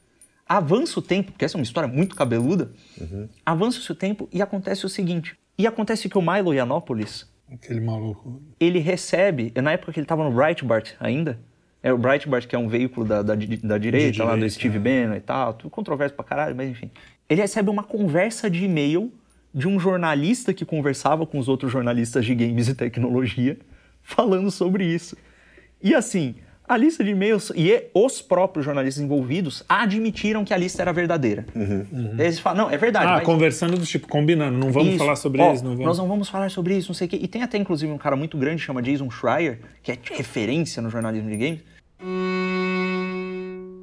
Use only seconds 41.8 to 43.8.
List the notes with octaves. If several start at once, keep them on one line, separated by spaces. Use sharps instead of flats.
F#3 F#4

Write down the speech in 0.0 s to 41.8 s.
Avança o tempo, porque essa é uma história muito cabeluda, avança o tempo e acontece o seguinte. E acontece que o Milo Yiannopoulos, Aquele maluco. ele recebe, na época que ele estava no Breitbart ainda, é o Breitbart que é um veículo da, da, da direita, lá do direita, Steve é. Bannon e tal, tudo controverso pra caralho, mas enfim. Ele recebe uma conversa de e-mail de um jornalista que conversava com os outros jornalistas de games e tecnologia, falando sobre isso. E assim, a lista de e-mails e os próprios jornalistas envolvidos admitiram que a lista era verdadeira. Eles falam, não, é verdade. Ah, mas- conversando do tipo, combinando, não vamos isso. falar sobre Ó, isso, não vamos. Nós não vamos falar sobre isso, não sei o quê. E tem até, inclusive, um cara muito grande, chama Jason Schreier, que é referência no jornalismo de games,